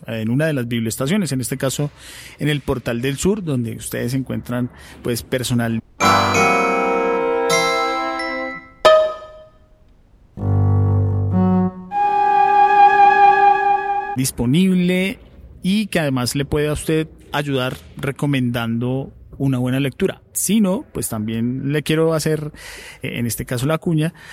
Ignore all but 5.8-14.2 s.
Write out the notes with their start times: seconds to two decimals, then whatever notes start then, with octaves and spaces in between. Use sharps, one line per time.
6.01 G2 A#2 B3 D4 E5 E6 D7
6.34 F#3 G3 A#3 C4 E4 A#4 C#7 D#7
7.50 E5 C6 E6 C7
8.19 B6
8.85 D5 D#5
10.39 G1
11.32 F#3
11.96 G4 G#5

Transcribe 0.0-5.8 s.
en una de las biblioestaciones, en este caso en el Portal del Sur, donde ustedes encuentran pues personal